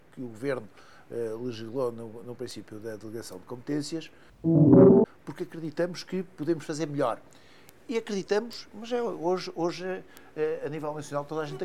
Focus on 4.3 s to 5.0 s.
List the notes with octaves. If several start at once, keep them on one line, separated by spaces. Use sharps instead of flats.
E3
D3
C3
F#3
G3
A3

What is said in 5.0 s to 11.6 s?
porque acreditamos que podemos fazer melhor. E acreditamos, mas é, hoje, hoje eh, a nível nacional toda a gente